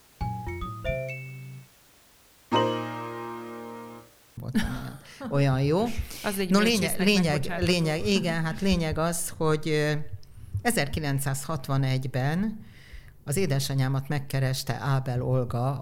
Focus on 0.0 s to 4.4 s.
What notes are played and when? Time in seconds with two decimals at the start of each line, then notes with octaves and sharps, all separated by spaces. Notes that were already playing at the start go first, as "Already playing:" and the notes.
0.21 F#2 A#2 G#5
0.47 F2 F4 C#7
0.61 A2 F#3 D#6
0.84 C3 F#3 C5 E5 D7
1.09 C#7 E7
2.52 A#2 D#4 A#4 C5 F#7